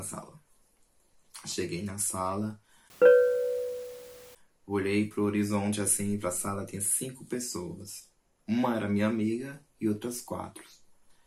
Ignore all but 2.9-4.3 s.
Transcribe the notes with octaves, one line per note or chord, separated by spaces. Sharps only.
B4 C#5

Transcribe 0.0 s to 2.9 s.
sala. Cheguei na sala,